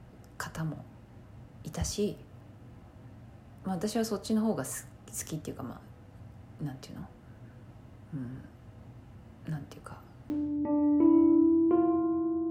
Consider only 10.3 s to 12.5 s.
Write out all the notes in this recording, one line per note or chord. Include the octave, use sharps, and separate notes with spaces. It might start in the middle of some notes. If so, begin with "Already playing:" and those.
Already playing: D4
D4
E4
F4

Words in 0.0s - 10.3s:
方もいたし、まあ、私はそっちの方が好きっていうかまあなんていうの？うんなんていうか